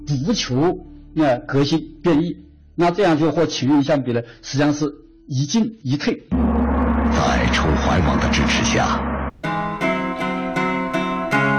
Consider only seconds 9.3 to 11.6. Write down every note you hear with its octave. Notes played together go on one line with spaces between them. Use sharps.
G#2 E3 G#3 D#4
F#3 C4 E4
F#3 C4 E4
F#3 C4 E4
F#3 C4 E4
C#3 G#3 C#4